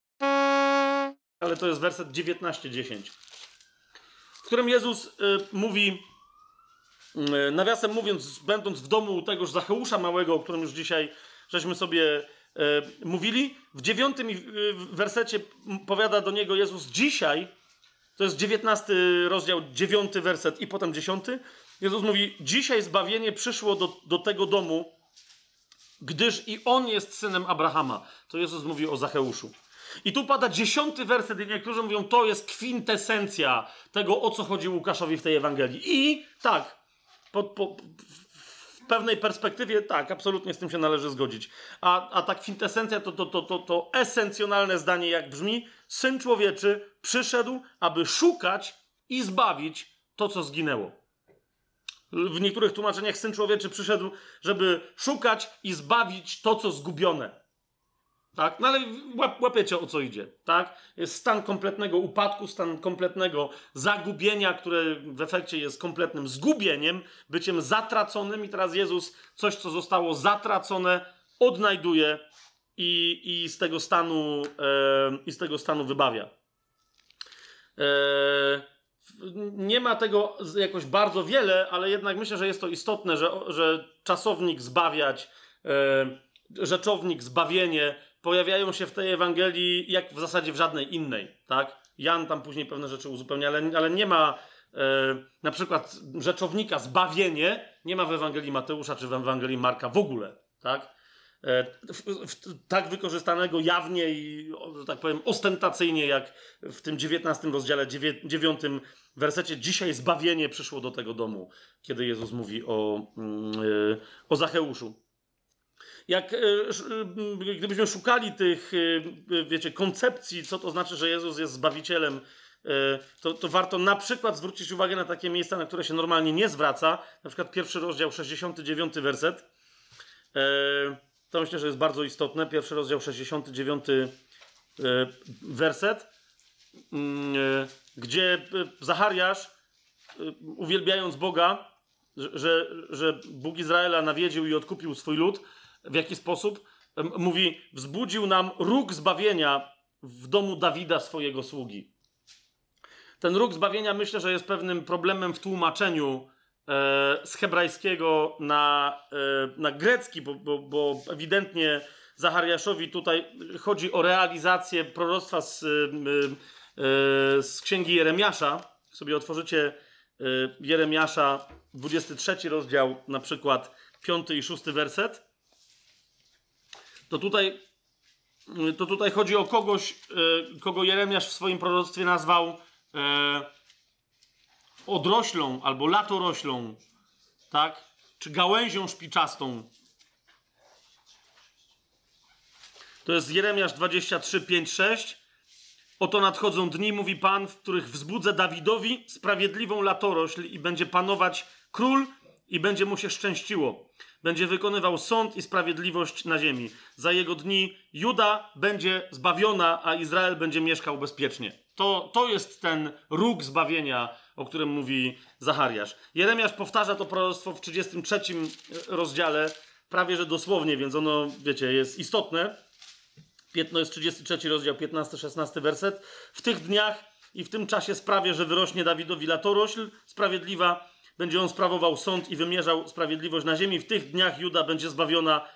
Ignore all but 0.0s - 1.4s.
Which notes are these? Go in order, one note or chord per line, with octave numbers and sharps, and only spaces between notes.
C#4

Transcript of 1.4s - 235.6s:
ale to jest werset 19:10, w którym Jezus mówi E, nawiasem mówiąc, będąc w domu tegoż Zacheusza Małego, o którym już dzisiaj żeśmy sobie e, mówili, w dziewiątym wersecie powiada do niego Jezus dzisiaj, to jest dziewiętnasty rozdział, dziewiąty werset i potem dziesiąty. Jezus mówi, dzisiaj zbawienie przyszło do, do tego domu, gdyż i on jest synem Abrahama. To Jezus mówi o Zacheuszu. I tu pada dziesiąty werset i niektórzy mówią, to jest kwintesencja tego, o co chodzi Łukaszowi w tej Ewangelii. I tak, po, po, pewnej perspektywie tak, absolutnie z tym się należy zgodzić. A, a ta kwintesencja to, to, to, to, to esencjonalne zdanie, jak brzmi: Syn człowieczy przyszedł, aby szukać i zbawić to, co zginęło. W niektórych tłumaczeniach syn człowieczy przyszedł, żeby szukać i zbawić to, co zgubione. Tak? No ale łapiecie o co idzie, tak? Jest stan kompletnego upadku, stan kompletnego zagubienia, które w efekcie jest kompletnym zgubieniem, byciem zatraconym i teraz Jezus coś, co zostało zatracone, odnajduje i, i z tego stanu e, i z tego stanu wybawia. E, nie ma tego jakoś bardzo wiele, ale jednak myślę, że jest to istotne, że, że czasownik zbawiać, e, rzeczownik zbawienie pojawiają się w tej Ewangelii jak w zasadzie w żadnej innej, tak? Jan tam później pewne rzeczy uzupełnia, ale, ale nie ma e, na przykład rzeczownika zbawienie, nie ma w Ewangelii Mateusza czy w Ewangelii Marka w ogóle, tak? E, w, w, tak wykorzystanego jawnie i, że tak powiem, ostentacyjnie, jak w tym dziewiętnastym rozdziale, dziewiątym wersecie. Dzisiaj zbawienie przyszło do tego domu, kiedy Jezus mówi o, e, o Zacheuszu jak e, e, gdybyśmy szukali tych, e, wiecie, koncepcji, co to znaczy, że Jezus jest Zbawicielem, to, to warto na przykład zwrócić uwagę na takie miejsca, na które się normalnie nie zwraca. Na przykład pierwszy rozdział, 69 werset. To myślę, że jest bardzo istotne. Pierwszy rozdział, 69 werset, mm, gdzie Zachariasz, uwielbiając Boga, że, że Bóg Izraela nawiedził i odkupił swój lud, w jaki sposób? Mówi, wzbudził nam róg zbawienia w domu Dawida, swojego sługi. Ten róg zbawienia myślę, że jest pewnym problemem w tłumaczeniu e, z hebrajskiego na, e, na grecki, bo, bo, bo ewidentnie Zachariaszowi tutaj chodzi o realizację proroctwa z, e, e z księgi Jeremiasza. Sobie otworzycie e, Jeremiasza, 23 rozdział, na przykład piąty i szósty werset, to tutaj, to tutaj chodzi o kogoś, e, kogo Jeremiasz w swoim proroctwie nazwał e, odroślą albo latoroślą, tak? Czy gałęzią szpiczastą. To jest Jeremiasz 23, 5, 6. Oto nadchodzą dni, mówi Pan, w których wzbudzę Dawidowi sprawiedliwą latorośl i będzie panować król i będzie mu się szczęściło. Będzie wykonywał sąd i sprawiedliwość na ziemi. Za jego dni Juda będzie zbawiona, a Izrael będzie mieszkał bezpiecznie. To, to jest ten róg zbawienia, o którym mówi Zachariasz. Jeremiasz powtarza to proroctwo w 33 rozdziale, prawie że dosłownie, więc ono, wiecie, jest istotne. To jest 33 rozdział, 15-16 werset. W tych dniach i w tym czasie sprawię, że wyrośnie Dawidowi latorośl sprawiedliwa, będzie on sprawował sąd i wymierzał sprawiedliwość na ziemi. W tych dniach Juda będzie zbawiona,